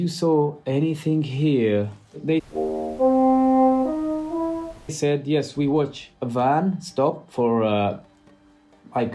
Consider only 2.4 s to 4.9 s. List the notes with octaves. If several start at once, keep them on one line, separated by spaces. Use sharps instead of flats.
D#2
C4
D#4
E4